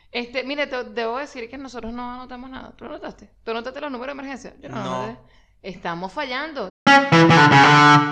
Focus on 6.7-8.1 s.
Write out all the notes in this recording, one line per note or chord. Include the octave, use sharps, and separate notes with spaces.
C#4
E3
E3
D3
C#3
D3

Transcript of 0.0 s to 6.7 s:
Este, mire, te debo decir que nosotros no anotamos nada. ¿Tú anotaste? ¿Tú anotaste los números de emergencia? Yo no, No. anoté. Estamos fallando.